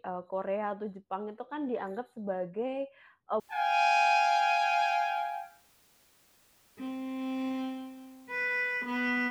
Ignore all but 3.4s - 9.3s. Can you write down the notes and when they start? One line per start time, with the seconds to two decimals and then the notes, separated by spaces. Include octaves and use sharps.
3.51 F5 G5 G#5
6.78 C4
8.30 B4
8.84 B3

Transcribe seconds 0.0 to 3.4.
uh, Korea atau Jepang itu kan dianggap sebagai uh,